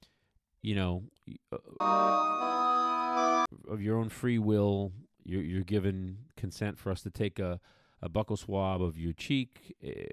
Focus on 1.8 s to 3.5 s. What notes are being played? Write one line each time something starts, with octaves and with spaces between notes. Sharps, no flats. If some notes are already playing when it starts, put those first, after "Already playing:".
Already playing: G3 A#3 D#4 F#4 D#6
B3 E4
D6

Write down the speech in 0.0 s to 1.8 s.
you know, uh,